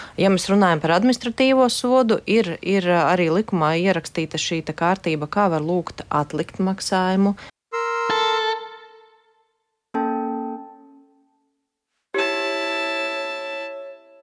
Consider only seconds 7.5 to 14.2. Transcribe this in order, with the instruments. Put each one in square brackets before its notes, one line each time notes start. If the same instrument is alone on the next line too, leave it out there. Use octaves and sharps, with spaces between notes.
[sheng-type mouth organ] A#4 C6 E6
[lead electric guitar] A4
[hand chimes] A#3 C#4 A4 G5 A5
[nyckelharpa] E4 A5 [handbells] G4 [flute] C#5